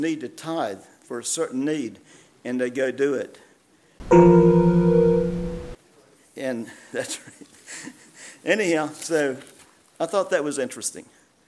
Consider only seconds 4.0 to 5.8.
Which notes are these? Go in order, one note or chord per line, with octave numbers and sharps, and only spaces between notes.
E3 F3 A#4 B4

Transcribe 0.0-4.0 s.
need to tithe for a certain need, and they go do it.